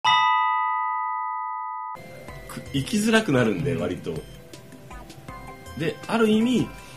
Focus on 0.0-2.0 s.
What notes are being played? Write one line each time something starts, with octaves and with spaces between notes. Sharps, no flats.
A5 B5 D#6 B6